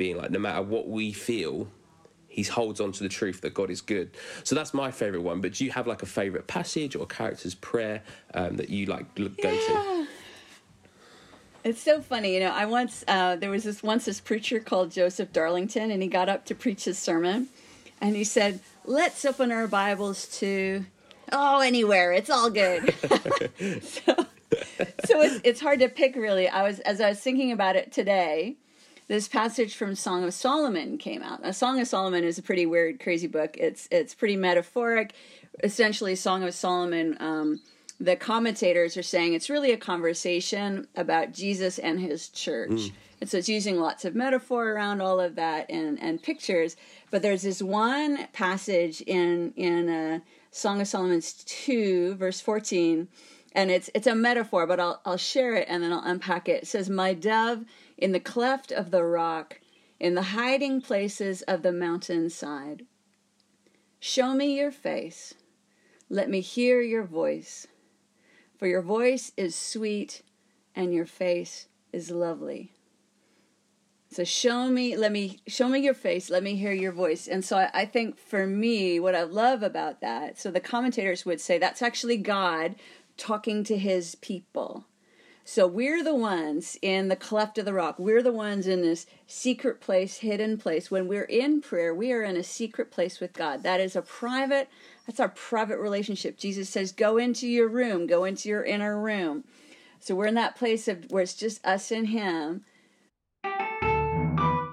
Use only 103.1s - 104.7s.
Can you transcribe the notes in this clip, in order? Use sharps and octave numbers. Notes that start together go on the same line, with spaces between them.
G4
A4
D1 D2 A4
E2 D#3
B4 D6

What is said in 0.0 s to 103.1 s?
being like, no matter what we feel, he holds on to the truth that God is good. So that's my favorite one. But do you have like a favorite passage or character's prayer um, that you like go yeah. to? It's so funny, you know. I once uh, there was this once this preacher called Joseph Darlington, and he got up to preach his sermon, and he said, Let's open our Bibles to, Oh, anywhere, it's all good. so, so it's it's hard to pick really. I was as I was thinking about it today. This passage from Song of Solomon came out. A Song of Solomon is a pretty weird, crazy book. It's it's pretty metaphoric. Essentially, Song of Solomon. Um, the commentators are saying it's really a conversation about Jesus and his church. Mm. And so it's using lots of metaphor around all of that and, and pictures. But there's this one passage in in uh, Song of Solomon 2, verse 14, and it's it's a metaphor, but I'll I'll share it and then I'll unpack it. It says, My dove in the cleft of the rock, in the hiding places of the mountainside. Show me your face. Let me hear your voice. For your voice is sweet and your face is lovely. So show me, let me show me your face, let me hear your voice. And so I, I, think for me, what I love about that, so the commentators would say that's actually God talking to his people. So we're the ones in the cleft of the rock. We're the ones in this secret place, hidden place. When we're in prayer, we are in a secret place with God. That is a private, that's our private relationship. Jesus says, go into your room, go into your inner room. So we're in that place of where it's just us and him.